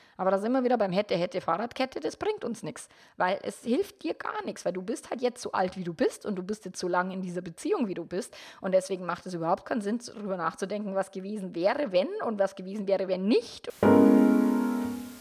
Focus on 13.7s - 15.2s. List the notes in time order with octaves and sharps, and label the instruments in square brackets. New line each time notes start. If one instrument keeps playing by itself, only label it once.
[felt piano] G#3 A3 B3 C#4 E4 A#4